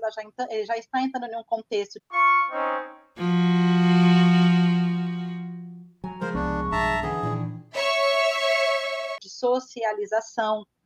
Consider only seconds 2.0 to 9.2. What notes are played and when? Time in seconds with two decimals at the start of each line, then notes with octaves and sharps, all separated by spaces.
2.11 F4 F5 C#6
2.51 C4 C#4 D#4
3.17 F3 F#4
6.04 F#3 G#5 A#5
6.21 C#3 F3 G#3 A#4 C5
6.35 C2 B3 D4 C#6
6.72 B1 G2 D4 E5 A5 A#5
7.03 D3 E3 C#4 G#4
7.23 A#2 D#3 E3 D4 E4
7.73 C#5 E5 C#6